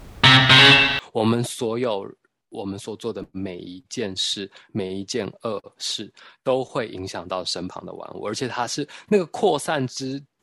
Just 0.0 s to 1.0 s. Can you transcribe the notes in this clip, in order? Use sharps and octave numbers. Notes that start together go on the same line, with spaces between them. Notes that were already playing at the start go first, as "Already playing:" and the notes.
C3
C3
C#3